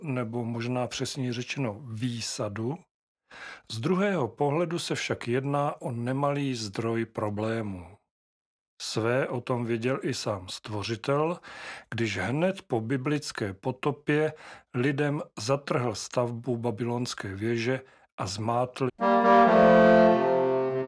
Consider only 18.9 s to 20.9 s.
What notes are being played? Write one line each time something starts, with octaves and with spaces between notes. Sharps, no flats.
G3 A#3
G3 A#3
F3 A3
C3
C3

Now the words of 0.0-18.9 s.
nebo možná přesně řečeno výsadu, z druhého pohledu se však jedná o nemalý zdroj problémů. Své o tom věděl i sám stvořitel, když hned po biblické potopě lidem zatrhl stavbu babylonské věže a zmátl